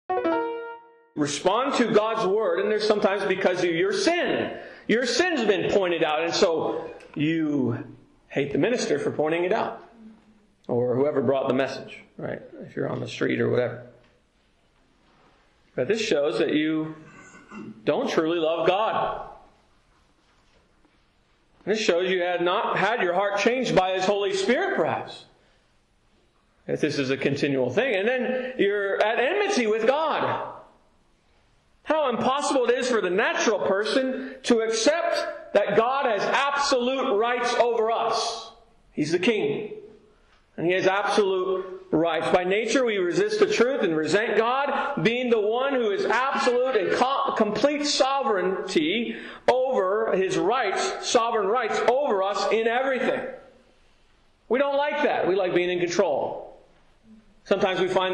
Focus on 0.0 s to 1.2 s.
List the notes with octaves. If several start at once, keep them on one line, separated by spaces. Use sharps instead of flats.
F#4
B4
E4
A#4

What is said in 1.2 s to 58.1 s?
respond to God's word, and there's sometimes because of your sin, your sin's been pointed out, and so you hate the minister for pointing it out. Or whoever brought the message, right? If you're on the street or whatever. But this shows that you don't truly love God. This shows you had not had your heart changed by His Holy Spirit, perhaps if this is a continual thing. And then you're at enmity with God. How impossible it is for the natural person to accept that God has absolute rights over us. He's the king. And he has absolute rights. By nature, we resist the truth and resent God, being the one who is absolute and complete sovereignty over his rights, sovereign rights over us in everything. We don't like that. We like being in control. Sometimes we find